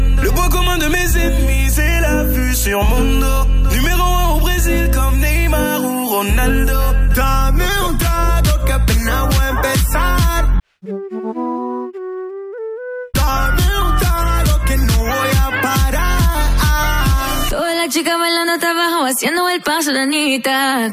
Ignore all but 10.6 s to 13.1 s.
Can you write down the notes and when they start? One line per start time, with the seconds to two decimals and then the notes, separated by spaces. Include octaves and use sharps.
10.82 F#3
10.86 G3 A4
10.91 G4
11.10 A3 F#4
11.22 A3
11.34 B3 E4
11.58 F#4
11.93 G4
11.97 F#4
12.30 G4
12.53 B4
12.58 A4
12.77 B4